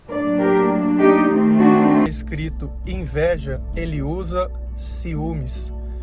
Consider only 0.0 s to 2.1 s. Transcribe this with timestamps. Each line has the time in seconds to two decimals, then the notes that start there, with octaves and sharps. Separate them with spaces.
0.09 A2 F#3 A#3 D4 A#4 D5
0.38 G4 A#4
0.99 D#4 G4
1.29 D#3 A3 C4 D#4
1.60 D4 F#4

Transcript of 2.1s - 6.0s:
escrito inveja, ele usa ciúmes.